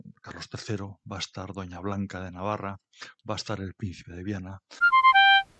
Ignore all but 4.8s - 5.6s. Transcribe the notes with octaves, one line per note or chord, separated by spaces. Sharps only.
F6
C6
C6
G5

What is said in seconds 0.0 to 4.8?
Carlos III, va a estar Doña Blanca de Navarra, va a estar el príncipe de Viana,